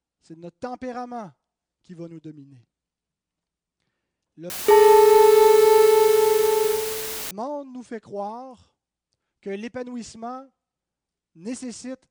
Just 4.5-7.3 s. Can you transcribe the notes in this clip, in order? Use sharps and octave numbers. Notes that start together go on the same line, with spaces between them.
G#4 A4 A5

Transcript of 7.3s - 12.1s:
monde nous fait croire que l'épanouissement nécessite